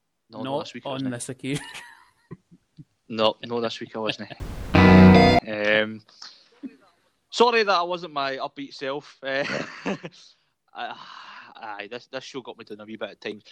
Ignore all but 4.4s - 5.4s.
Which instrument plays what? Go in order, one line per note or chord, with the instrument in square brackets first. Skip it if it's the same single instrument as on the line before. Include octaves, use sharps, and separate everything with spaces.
[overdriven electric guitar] F#2 [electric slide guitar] D#3 B3
[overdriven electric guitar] F5